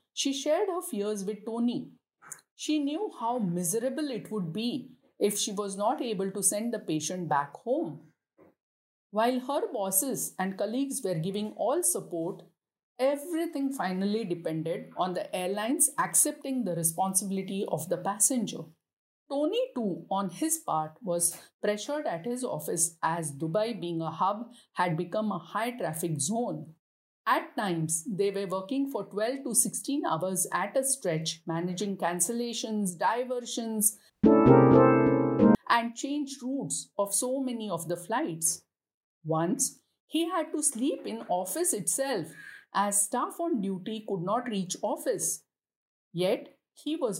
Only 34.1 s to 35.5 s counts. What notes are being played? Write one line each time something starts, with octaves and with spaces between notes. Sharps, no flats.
A3 C#4 D4 E4 A4
C3 C4 C#4 G4 G#4 A#4
C4 E4 A4 A#4 C5
C#4
G#3 A#3 D#4 A#4 C5